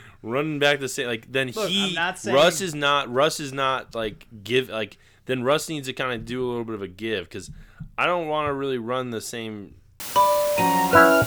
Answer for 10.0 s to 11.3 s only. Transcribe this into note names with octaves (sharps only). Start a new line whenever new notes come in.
D5 B5
F#2 F3 F#4 A#5 D#7
C#4 E4 B4 F6 F#6